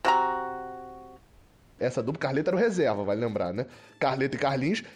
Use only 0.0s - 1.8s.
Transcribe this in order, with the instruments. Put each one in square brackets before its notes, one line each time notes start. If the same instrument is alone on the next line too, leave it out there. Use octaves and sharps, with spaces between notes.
[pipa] C3 F#4 A#5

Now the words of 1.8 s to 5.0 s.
Essa dupla Carleto era o reserva, vale lembrar, né? Carleto e Carlinhos.